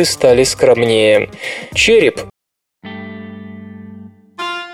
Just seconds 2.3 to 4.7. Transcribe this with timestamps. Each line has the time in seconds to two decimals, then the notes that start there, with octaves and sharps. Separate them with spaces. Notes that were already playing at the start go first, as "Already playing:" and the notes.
2.84 G2 A3 G4
4.39 F4